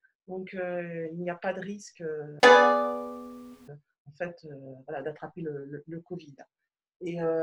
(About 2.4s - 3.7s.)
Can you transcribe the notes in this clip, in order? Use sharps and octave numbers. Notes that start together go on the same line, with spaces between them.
B3 G#4 D5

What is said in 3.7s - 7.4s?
en fait, d'attraper le, le, Covid. Et